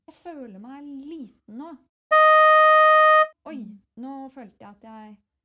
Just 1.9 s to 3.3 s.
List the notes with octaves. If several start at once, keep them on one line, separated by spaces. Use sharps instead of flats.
D#5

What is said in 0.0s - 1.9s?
Jeg føler meg liten nå.